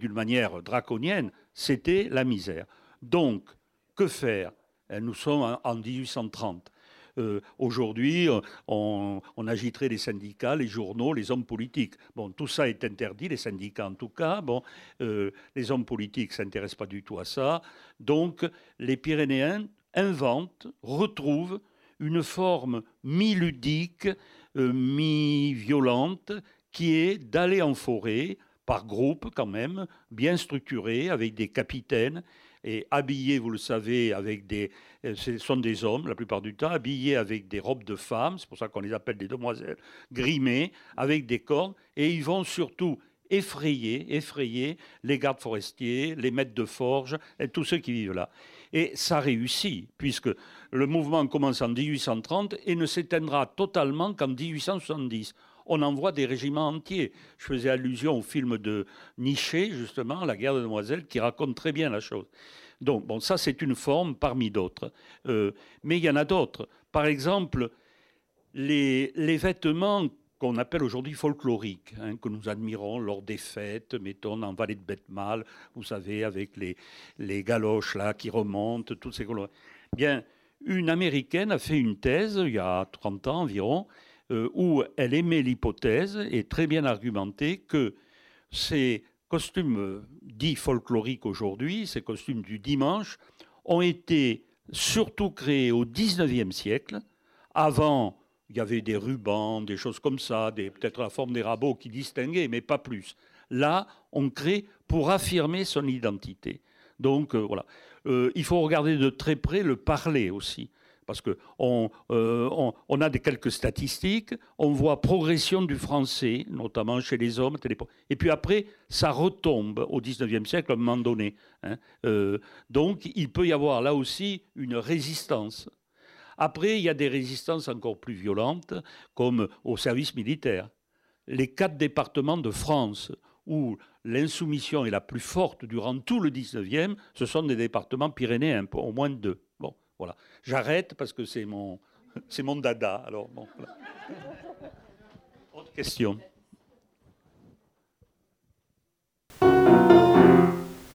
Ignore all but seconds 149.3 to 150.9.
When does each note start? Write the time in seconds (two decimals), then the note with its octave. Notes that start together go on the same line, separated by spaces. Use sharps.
149.42 C#2 F#4
149.66 B2 F#3 F4
149.90 F1 F4
150.14 F2 C3 F3 F#4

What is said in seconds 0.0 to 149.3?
d'une manière draconienne, c'était la misère. Donc, Que faire? Nous sommes en 1830. Euh, aujourd'hui, on, agiterait les syndicats, les journaux, les hommes politiques. Bon, tout ça est interdit, les syndicats en tout cas. Bon, euh, les hommes politiques s'intéressent pas du tout à ça. Donc, les Pyrénéens inventent, retrouvent une forme mi-ludique, euh, mi-violente, qui est d'aller en forêt, par groupe quand même, bien structuré, avec des capitaines, et habillés, vous le savez, avec des... Euh, ce sont des hommes la plupart du temps, habillés avec des robes de femmes, c'est pour ça qu'on les appelle des demoiselles, grimées, avec des cornes, et ils vont surtout effrayer, effrayer les gardes forestiers, les maîtres de forge, et tous ceux qui vivent là. Et ça réussit, puisque le mouvement commence en 1830 et ne s'éteindra totalement qu'en 1870 on envoie des régiments entiers. Je faisais allusion au film de Nietzsche, justement, La guerre de demoiselles, qui raconte très bien la chose. Donc, bon, ça, c'est une forme parmi d'autres. Euh, mais il y en a d'autres. Par exemple, les, vêtements qu'on appelle aujourd'hui folkloriques, hein, que nous admirons lors des fêtes, mettons en vallée de Bethmal, vous savez, avec les, les galoches là qui remontent, toutes ces couleurs. Bien, une américaine a fait une thèse il y a 30 ans environ, euh, où elle émet l'hypothèse, et très bien argumentée, que ces costumes euh, dits folkloriques aujourd'hui, ces costumes du dimanche, ont été surtout créés au XIXe siècle. Avant, il y avait des rubans, des choses comme ça, peut-être la forme des rabots qui distinguaient, mais pas plus. Là, on crée pour affirmer son identité. Donc euh, voilà. il faut regarder de très près le parler aussi parce que euh, on, a des quelques statistiques, on voit progression du français, notamment chez les hommes, et puis après, ça retombe au 19e siècle à un moment donné. Hein. Euh, donc, il peut y avoir là aussi une résistance. Après, il y a des résistances encore plus violentes, comme au service militaire. Les quatre départements de France où l'insoumission est la plus forte durant tout le 19e, ce sont des départements pyrénéens, au moins deux. Voilà. J'arrête parce que c'est mon, c'est mon dada. Alors, bon, Autre question.